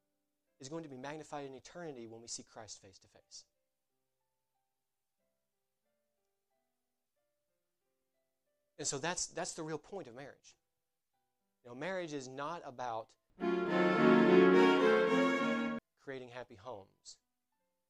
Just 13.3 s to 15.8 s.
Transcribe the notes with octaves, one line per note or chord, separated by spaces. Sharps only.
F#3 A3 C#4 F4
D#3 F#3 C4 F4 A4
D#3 F#3 A#3 C#4
F#3 A3 C#4
D#3 A3 C#4 F#4 A#4
F#3 A3 C#4 A4 C5
F3 C4 A#4 C#5
D#3 A#3 C#4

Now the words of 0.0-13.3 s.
is going to be magnified in eternity when we see Christ face to face. And so that's, that's the real point of marriage. You know, marriage is not about